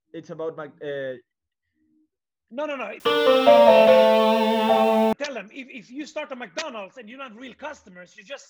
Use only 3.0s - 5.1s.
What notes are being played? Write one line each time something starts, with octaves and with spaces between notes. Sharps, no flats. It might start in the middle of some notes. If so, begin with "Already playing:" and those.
D4 A#4
C4 C5
A#3 D5 F5
D5
A3 C5 E5
A3 C5 E5
E5 G5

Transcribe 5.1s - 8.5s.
Tell them if, if you start a McDonald's and you're not real customers, you're just